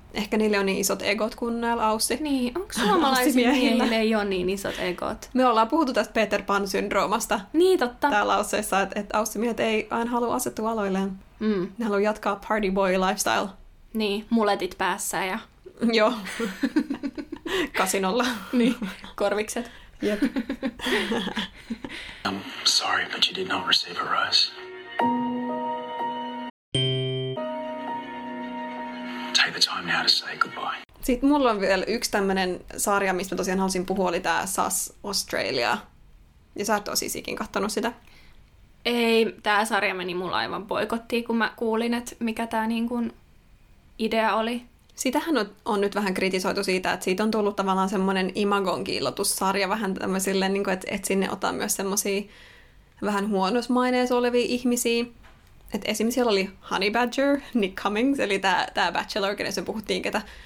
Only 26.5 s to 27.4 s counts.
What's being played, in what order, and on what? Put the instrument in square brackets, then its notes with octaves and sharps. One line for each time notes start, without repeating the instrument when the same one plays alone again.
[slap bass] C3 [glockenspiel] G7